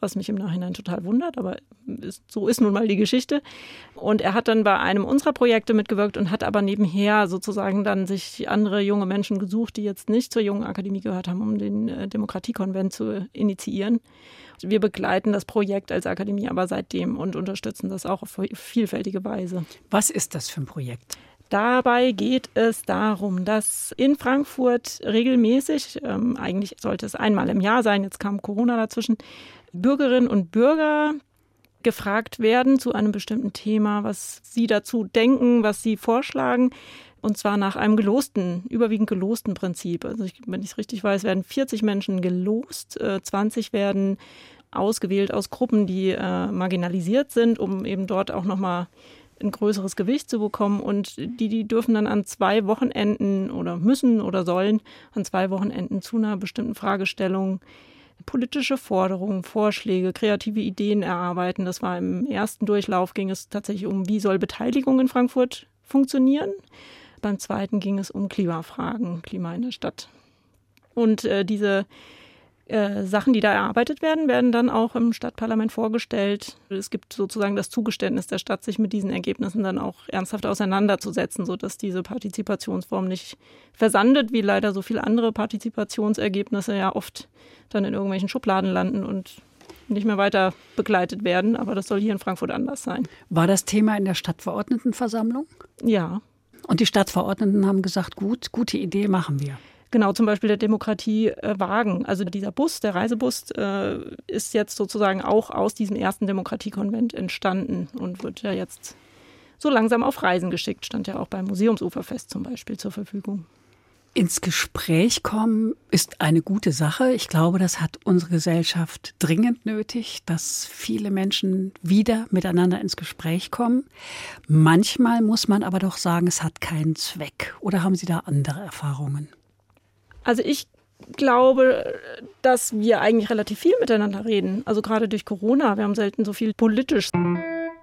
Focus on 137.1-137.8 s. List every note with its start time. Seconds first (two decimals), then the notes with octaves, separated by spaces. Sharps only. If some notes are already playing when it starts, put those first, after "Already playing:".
137.14 F3
137.25 F3
137.35 E4